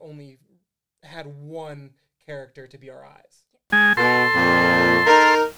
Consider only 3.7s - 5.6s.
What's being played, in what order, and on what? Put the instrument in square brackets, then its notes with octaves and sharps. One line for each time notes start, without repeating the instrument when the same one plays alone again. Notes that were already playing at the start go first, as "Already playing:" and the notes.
[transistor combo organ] G#3 G#5
[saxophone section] B2 [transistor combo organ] A4 C6
[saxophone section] F2 A#2
D#4 A#4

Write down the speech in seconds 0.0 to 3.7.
only had one character to be our eyes.